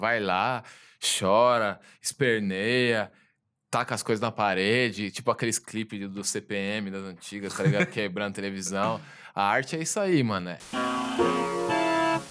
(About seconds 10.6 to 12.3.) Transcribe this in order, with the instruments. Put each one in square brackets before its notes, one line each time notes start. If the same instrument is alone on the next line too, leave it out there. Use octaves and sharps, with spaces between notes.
[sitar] B2 [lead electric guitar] A#3 C4
[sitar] C#3 F3 [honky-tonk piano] F4 A#4
[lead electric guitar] C#2 F5 [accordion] E4 A5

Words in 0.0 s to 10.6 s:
Vai lá, chora, esperneia, taca as coisas na parede, tipo aqueles clipes do CPM das antigas, tá ligado? Quebrando televisão. A arte é isso aí, mano.